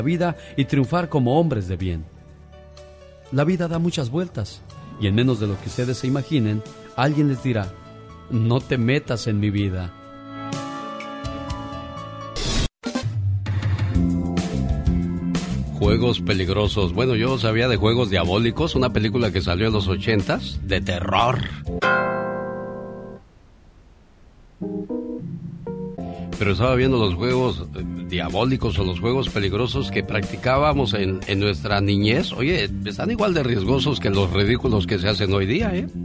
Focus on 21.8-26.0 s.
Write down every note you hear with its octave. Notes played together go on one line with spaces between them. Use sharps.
E2 A#2 G3 C5
G#2 F3 G3 D#4 G4 G#4
B3 D#4 E4 A#4 B4
A2 C#3 E3 F3
D#2 F#3 A#4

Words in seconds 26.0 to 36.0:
Pero estaba viendo los juegos eh, diabólicos o los juegos peligrosos que practicábamos en, en nuestra niñez. Oye, están igual de riesgosos que los ridículos que se hacen hoy día, ¿eh?